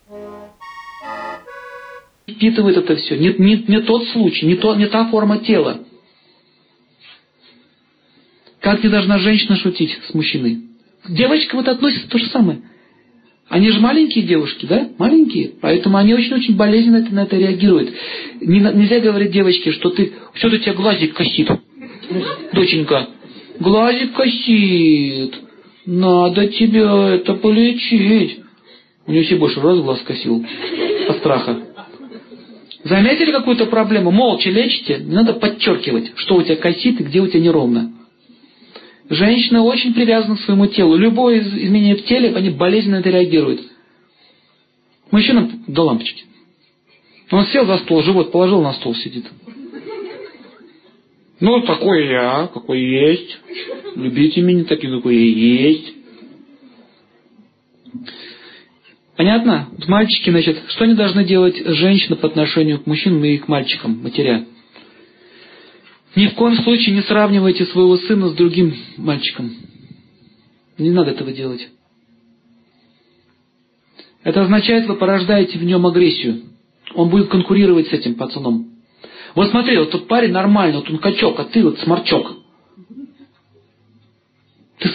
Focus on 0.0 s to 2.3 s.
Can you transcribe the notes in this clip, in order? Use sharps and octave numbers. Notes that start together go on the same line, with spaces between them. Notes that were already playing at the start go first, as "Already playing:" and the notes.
F2 G#3
A#5 C#6
F2 A2 C#4 D#5 A5 B5
B4 C#5